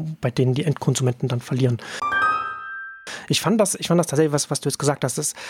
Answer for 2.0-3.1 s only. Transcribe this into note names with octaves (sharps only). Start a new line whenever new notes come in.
D6
G6
D#6
E6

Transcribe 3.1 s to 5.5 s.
Ich fand das, ich fand das tatsächlich, was, was du jetzt gesagt hast, das,